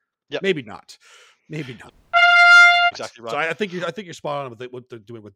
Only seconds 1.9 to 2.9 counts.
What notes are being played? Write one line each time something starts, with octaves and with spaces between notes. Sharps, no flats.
F5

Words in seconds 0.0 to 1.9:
Yep. maybe not, maybe not.